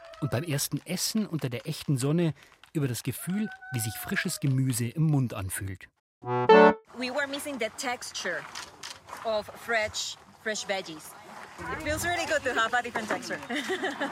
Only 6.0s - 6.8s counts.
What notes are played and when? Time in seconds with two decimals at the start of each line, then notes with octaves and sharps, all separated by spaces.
6.24 B2
6.49 F#3 A3 D4 A4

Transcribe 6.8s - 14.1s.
We were missing the texture of fresh fresh veggies. It feels really good to have a different.